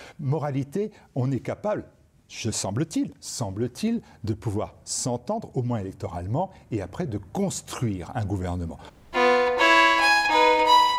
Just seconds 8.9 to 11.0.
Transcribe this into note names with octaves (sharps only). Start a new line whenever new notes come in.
B3 F4
E4 C#5
G#5
D#4 B4
B5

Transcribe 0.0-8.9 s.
Moralité, on est capable, je semble-t-il, semble-t-il, de pouvoir s'entendre, au moins électoralement, et après de construire un gouvernement.